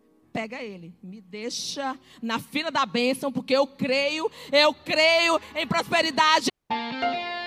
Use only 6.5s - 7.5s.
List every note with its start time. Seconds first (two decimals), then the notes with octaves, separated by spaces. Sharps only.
6.70 A#3 A5
6.92 C4
7.02 F5
7.13 F4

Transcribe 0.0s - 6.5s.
pega ele, me deixa na fila da bênção, porque eu creio, eu creio em prosperidade,